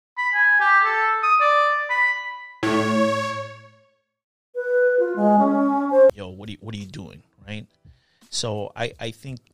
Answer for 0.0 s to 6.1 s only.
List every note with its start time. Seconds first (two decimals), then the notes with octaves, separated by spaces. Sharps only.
0.18 B5
0.34 G#5
0.61 G4
0.85 A4
1.23 D#6
1.41 D5
1.90 B5
2.63 A2 C#5
4.55 B4
4.99 F4
5.16 G#3
5.39 C#4
5.91 C5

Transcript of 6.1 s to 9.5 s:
yo, what are you, what are you doing, right? So I I think